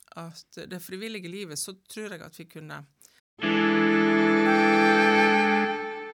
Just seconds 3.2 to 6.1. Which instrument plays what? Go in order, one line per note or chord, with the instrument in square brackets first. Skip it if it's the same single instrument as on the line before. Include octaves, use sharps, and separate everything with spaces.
[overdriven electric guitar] E3 [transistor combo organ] G#3 D4 [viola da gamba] A4
[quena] G5